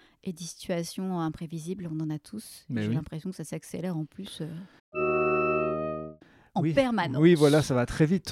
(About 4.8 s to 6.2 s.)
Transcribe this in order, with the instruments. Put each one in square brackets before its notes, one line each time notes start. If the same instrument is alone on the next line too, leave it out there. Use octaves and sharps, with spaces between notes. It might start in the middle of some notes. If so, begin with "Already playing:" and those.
[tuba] D#2 [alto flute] F#4 [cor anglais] D#5 [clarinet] E6